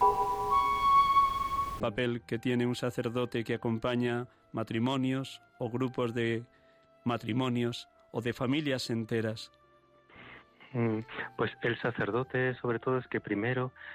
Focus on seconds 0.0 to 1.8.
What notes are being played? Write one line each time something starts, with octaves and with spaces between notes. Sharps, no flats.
G#4 G5 B5
C#6